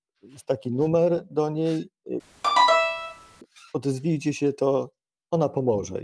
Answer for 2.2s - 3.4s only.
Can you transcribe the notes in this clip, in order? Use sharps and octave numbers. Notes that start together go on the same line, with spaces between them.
D6
B5
E5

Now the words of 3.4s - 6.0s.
odezwijcie się, to ona pomoże.